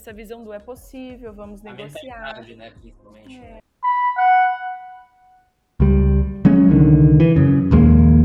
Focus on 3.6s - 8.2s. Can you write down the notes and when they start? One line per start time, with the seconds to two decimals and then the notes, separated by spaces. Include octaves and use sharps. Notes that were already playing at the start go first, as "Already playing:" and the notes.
3.83 B5
4.17 F#5
5.80 C#2 G3
6.45 F#3 G#3 C#4
6.68 C2 D3 D#3
7.20 E3
7.36 F#2 C#3
7.71 A#1 D#2 G#3 A#3